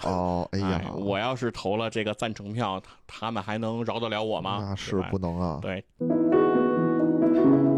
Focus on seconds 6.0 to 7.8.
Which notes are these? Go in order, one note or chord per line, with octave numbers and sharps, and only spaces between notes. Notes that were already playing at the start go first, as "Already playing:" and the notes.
Already playing: E3 B3
D#4 E4
F#4 G#4
B3
E3
D#4
B3 E4
F#4
C#3
E4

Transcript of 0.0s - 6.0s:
哦，哎哎呀，我要是投了这个赞成票，他他们还能饶得了我吗？那是不能啊，对，